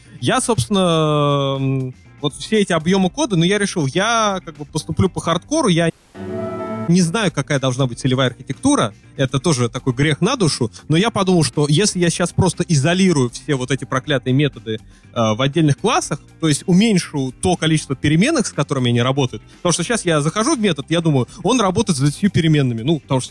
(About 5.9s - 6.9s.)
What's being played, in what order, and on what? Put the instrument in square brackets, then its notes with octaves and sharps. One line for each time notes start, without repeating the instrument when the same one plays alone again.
[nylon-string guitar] G2 [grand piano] F#3
[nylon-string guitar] A2
[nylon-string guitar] G2 [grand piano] E4
[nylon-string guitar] F#2
[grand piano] A4
[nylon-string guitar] A2